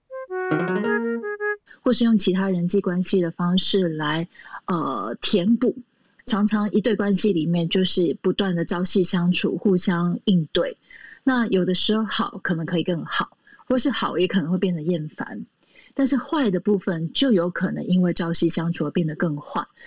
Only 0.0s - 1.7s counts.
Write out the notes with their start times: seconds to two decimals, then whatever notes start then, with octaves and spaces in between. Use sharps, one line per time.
0.11 C5
0.29 F#4
0.51 D#3
0.59 F3
0.68 F#3
0.75 G#3
0.84 A#3 G#4
1.02 A#4
1.22 G#4
1.39 G#4